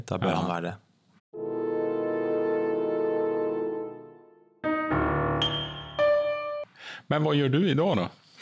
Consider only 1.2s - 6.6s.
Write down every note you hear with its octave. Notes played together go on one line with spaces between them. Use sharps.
B2 D#3 G#3 E4 F4 A4
D#4
D1
G7
D5